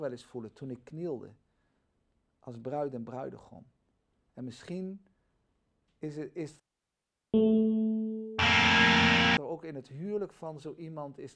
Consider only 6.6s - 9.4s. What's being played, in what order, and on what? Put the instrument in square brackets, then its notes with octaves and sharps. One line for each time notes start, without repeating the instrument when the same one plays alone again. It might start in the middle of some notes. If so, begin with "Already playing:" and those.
[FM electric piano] A3
[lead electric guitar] F2 A#3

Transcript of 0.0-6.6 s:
wel eens voelen toen ik knielde als bruid en bruidegom. En misschien is er, is